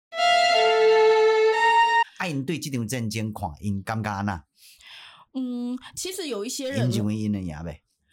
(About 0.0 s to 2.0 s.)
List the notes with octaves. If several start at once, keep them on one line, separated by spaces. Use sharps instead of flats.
E5 F5
A4
A#5